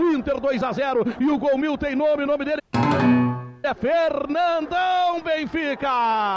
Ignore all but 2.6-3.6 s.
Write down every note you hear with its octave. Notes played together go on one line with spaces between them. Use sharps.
A#2
D3
F#2
B2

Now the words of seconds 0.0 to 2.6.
o Inter 2 2 a 0 e o gol mil tem nome, o nome dele